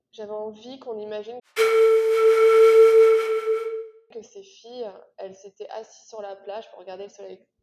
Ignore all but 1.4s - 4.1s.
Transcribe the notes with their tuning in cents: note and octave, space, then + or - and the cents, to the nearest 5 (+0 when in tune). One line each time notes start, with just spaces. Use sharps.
A4 +20